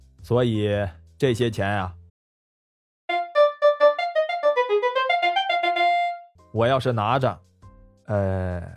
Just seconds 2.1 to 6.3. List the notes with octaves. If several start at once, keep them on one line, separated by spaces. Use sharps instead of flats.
F5
D5
D5
D5
F5
D#5
F5
D5
B4
G#4
B4
C5
F5
F5
G5
F5
F5
F5